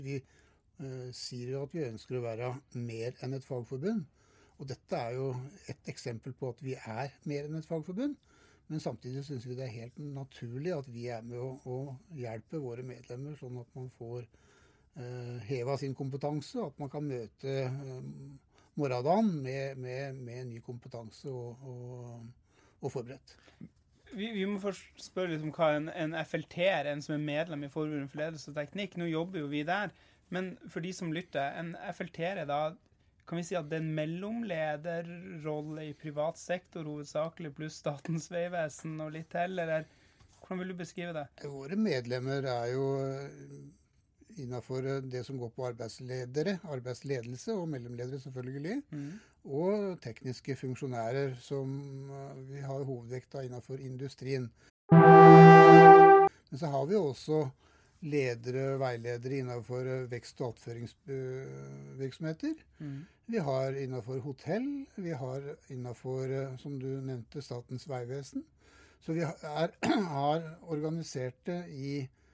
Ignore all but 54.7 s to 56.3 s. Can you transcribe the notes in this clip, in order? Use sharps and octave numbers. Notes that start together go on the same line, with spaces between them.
E3 G4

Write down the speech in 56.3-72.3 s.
Men så har vi også ledere og veiledere innenfor eh, vekst- og attføringsvirksomheter. Mm. Vi har innenfor hotell, vi har innenfor, eh, som du nevnte, Statens vegvesen. Så vi er, har organisert det i